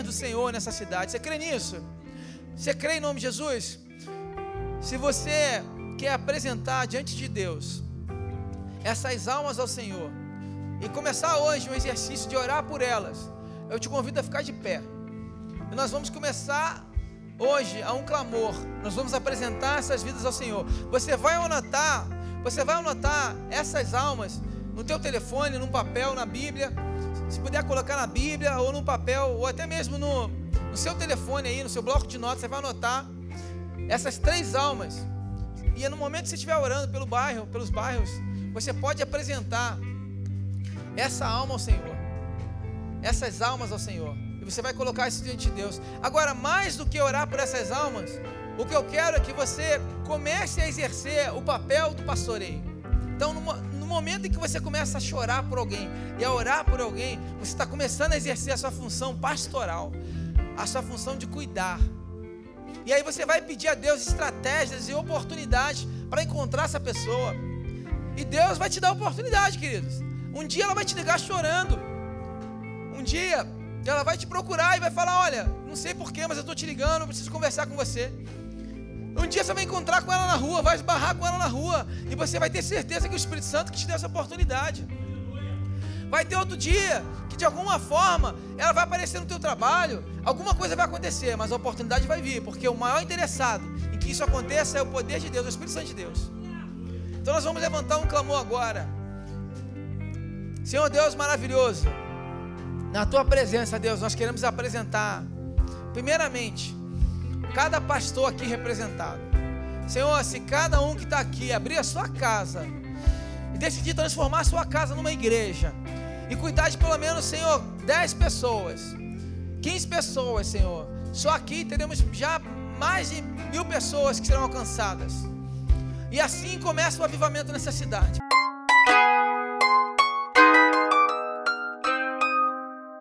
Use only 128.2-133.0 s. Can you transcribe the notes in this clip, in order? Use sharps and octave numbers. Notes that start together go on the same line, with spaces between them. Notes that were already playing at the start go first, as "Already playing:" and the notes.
Already playing: C#4
C6
B5
B3 E4 G#4
C6
C#6
B3 D#4 G#4 C6
B5
C6
D6
E6
F6
C4 D#4 E6
D#6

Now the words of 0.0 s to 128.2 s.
do Senhor nessa cidade. Você crê nisso? Você crê em nome de Jesus? Se você quer apresentar diante de Deus essas almas ao Senhor e começar hoje um exercício de orar por elas, eu te convido a ficar de pé. E nós vamos começar Hoje há um clamor. Nós vamos apresentar essas vidas ao Senhor. Você vai anotar, você vai anotar essas almas no teu telefone, num papel, na Bíblia. Se puder colocar na Bíblia ou num papel, ou até mesmo no, no seu telefone aí, no seu bloco de notas, você vai anotar essas três almas. E no momento que você estiver orando pelo bairro, pelos bairros, você pode apresentar essa alma ao Senhor. Essas almas ao Senhor. Você vai colocar isso diante de Deus. Agora, mais do que orar por essas almas, o que eu quero é que você comece a exercer o papel do pastoreio. Então, no momento em que você começa a chorar por alguém e a orar por alguém, você está começando a exercer a sua função pastoral, a sua função de cuidar. E aí você vai pedir a Deus estratégias e oportunidades para encontrar essa pessoa. E Deus vai te dar oportunidade, queridos. Um dia ela vai te ligar chorando. Um dia ela vai te procurar e vai falar: Olha, não sei porquê, mas eu estou te ligando, preciso conversar com você. Um dia você vai encontrar com ela na rua, vai esbarrar com ela na rua, e você vai ter certeza que o Espírito Santo que te deu essa oportunidade. Vai ter outro dia que de alguma forma ela vai aparecer no teu trabalho, alguma coisa vai acontecer, mas a oportunidade vai vir, porque o maior interessado em que isso aconteça é o poder de Deus, o Espírito Santo de Deus. Então nós vamos levantar um clamor agora. Senhor Deus maravilhoso, na tua presença, Deus, nós queremos apresentar, primeiramente, cada pastor aqui representado. Senhor, se cada um que está aqui abrir a sua casa e decidir transformar a sua casa numa igreja e cuidar de pelo menos, Senhor, 10 pessoas, 15 pessoas, Senhor, só aqui teremos já mais de mil pessoas que serão alcançadas. E assim começa o avivamento nessa cidade,